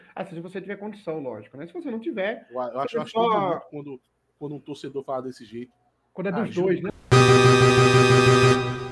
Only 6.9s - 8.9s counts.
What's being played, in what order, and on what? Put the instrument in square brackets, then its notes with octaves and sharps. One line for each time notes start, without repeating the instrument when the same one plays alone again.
[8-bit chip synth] B2 G4 D#6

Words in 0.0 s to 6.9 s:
Ah, se você tiver condição, lógico, né? Se você não tiver, Eu, eu acho, eu acho Só- quando, quando um torcedor fala desse jeito. quando é dos Ajude dois, o né?